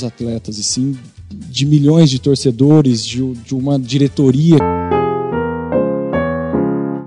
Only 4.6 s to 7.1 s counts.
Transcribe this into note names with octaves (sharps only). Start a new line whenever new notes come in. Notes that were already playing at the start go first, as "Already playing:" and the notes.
Already playing: F2 A4
C3 F3 G#4
E2 A#4
C#3 F3 G#3 C5
E2 C#5
C#3 F3 G#3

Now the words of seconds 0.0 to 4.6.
atletas, e sim de milhões de torcedores, de, de uma diretoria